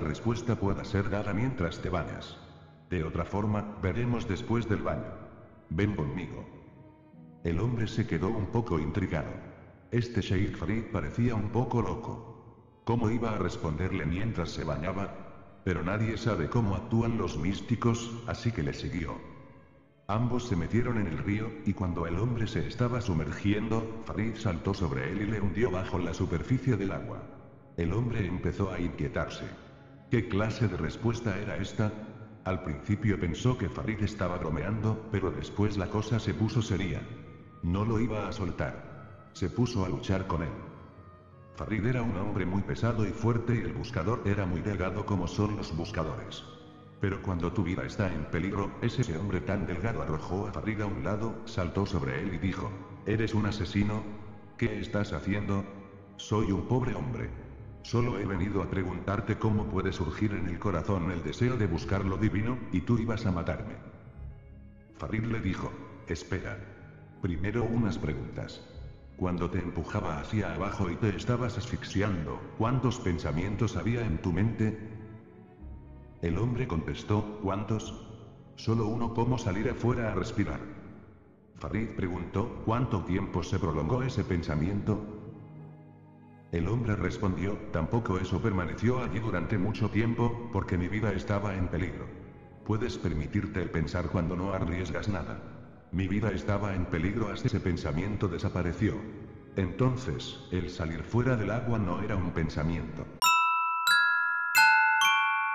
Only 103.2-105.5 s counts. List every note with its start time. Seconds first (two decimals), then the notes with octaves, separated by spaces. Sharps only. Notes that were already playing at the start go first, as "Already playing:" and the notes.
103.22 B5 E6 E7
103.87 F6 G#6
104.55 A5 F#6 C7 E7
105.01 C#6 D7